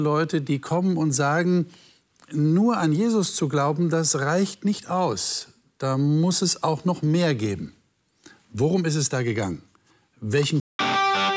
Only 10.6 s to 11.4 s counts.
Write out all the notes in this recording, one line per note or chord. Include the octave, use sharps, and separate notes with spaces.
C3 A3 D4 G4
G3 D4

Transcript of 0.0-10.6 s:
Leute, die kommen und sagen, nur an Jesus zu glauben, das reicht nicht aus. Da muss es auch noch mehr geben. Worum ist es da gegangen? Welchen